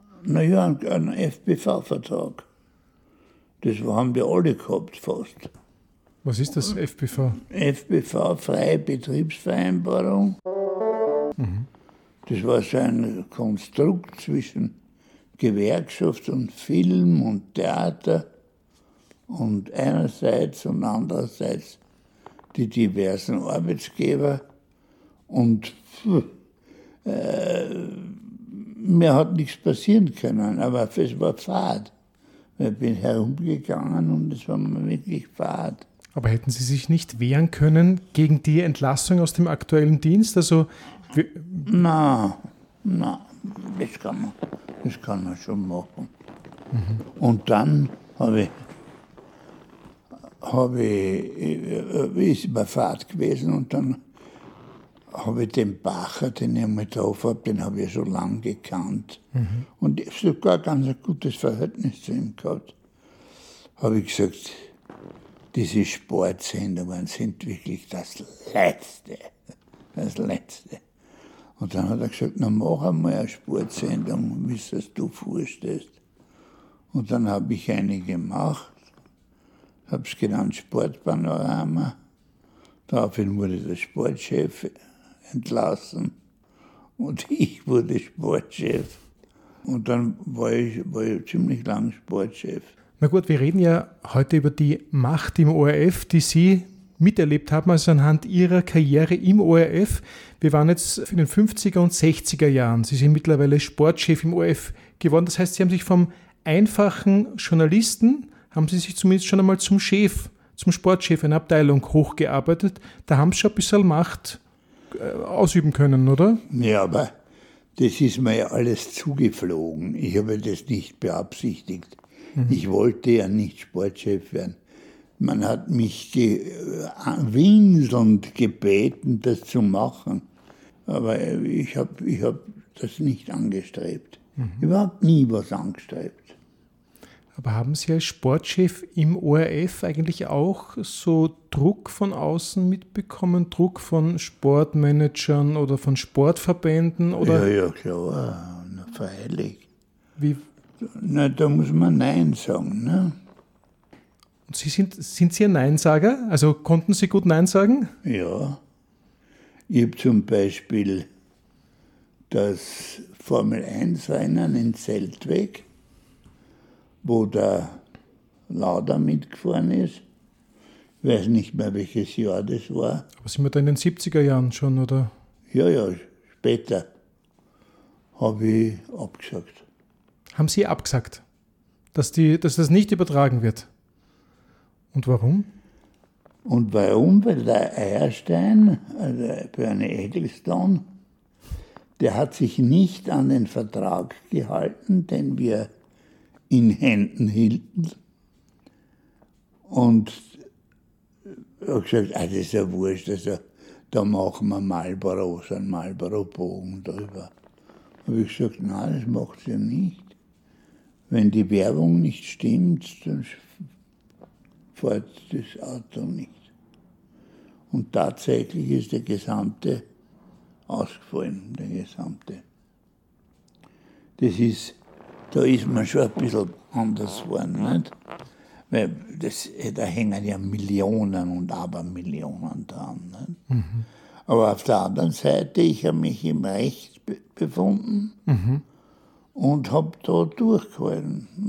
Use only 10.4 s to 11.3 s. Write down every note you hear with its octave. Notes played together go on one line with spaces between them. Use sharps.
F#3
G3
F#3
A3
A3
D3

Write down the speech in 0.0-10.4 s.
Naja, einen, einen FBV-Vertrag. Das haben wir alle gehabt, fast. Was ist das FBV? FBV, Freie Betriebsvereinbarung.